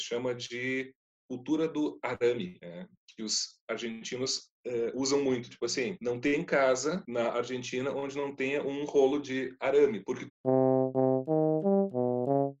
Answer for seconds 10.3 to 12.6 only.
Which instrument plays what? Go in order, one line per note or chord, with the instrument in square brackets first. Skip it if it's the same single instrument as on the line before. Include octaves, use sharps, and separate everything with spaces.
[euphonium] C3
C3
D#3
G3
B2
C#3